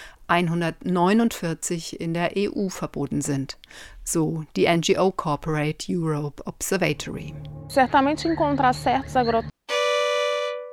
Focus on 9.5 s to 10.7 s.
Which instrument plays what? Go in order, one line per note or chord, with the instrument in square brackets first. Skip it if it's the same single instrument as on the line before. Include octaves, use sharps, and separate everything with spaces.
[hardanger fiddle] B4 D5